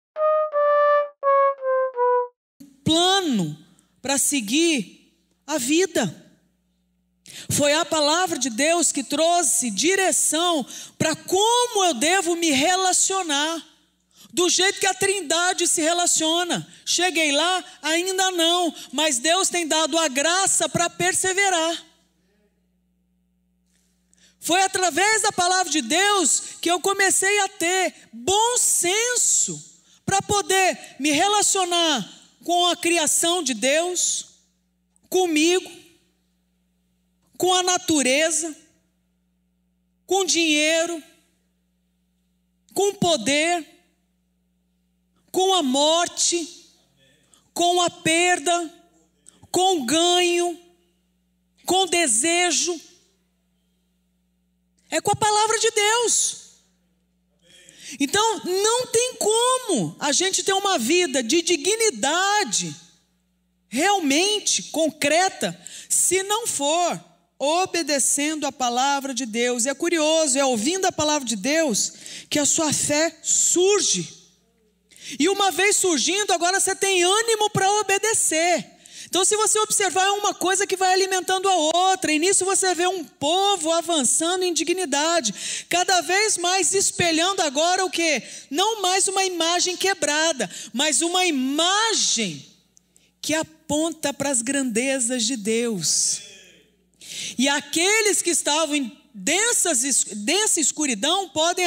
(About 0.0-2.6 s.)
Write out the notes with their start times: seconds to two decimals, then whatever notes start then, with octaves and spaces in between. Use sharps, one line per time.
0.18 D#5
0.54 D5
1.24 C#5
1.60 C5
1.96 B4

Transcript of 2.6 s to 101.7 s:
plano para seguir a vida. Foi a palavra de Deus que trouxe direção para como eu devo me relacionar, do jeito que a Trindade se relaciona. Cheguei lá? Ainda não, mas Deus tem dado a graça para perseverar. Foi através da palavra de Deus que eu comecei a ter bom senso para poder me relacionar com a criação de Deus, comigo com a natureza, com dinheiro, com poder, com a morte, com a perda, com ganho, com desejo. É com a palavra de Deus. Então, não tem como a gente ter uma vida de dignidade realmente concreta se não for obedecendo a palavra de Deus. E é curioso, é ouvindo a palavra de Deus que a sua fé surge. E uma vez surgindo, agora você tem ânimo para obedecer. Então, se você observar, é uma coisa que vai alimentando a outra, e nisso você vê um povo avançando em dignidade, cada vez mais espelhando agora o que? Não mais uma imagem quebrada, mas uma imagem que aponta para as grandezas de Deus. E aqueles que estavam em densas, densa escuridão podem